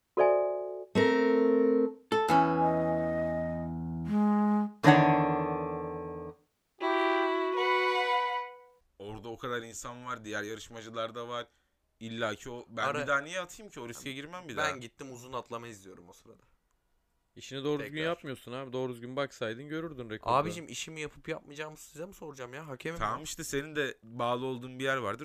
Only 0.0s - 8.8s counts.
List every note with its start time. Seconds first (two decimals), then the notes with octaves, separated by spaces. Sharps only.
0.17 F#4 A4 C5 D5 E5 G#5
0.95 A3 C4 A#4
2.12 A4
2.28 E2 E3 C#4
2.60 D#5
4.06 G#3
4.83 E2 D3 D#3 D4 C#5 F#5
6.81 E4 F#4 G4
7.54 B4 F#5 B5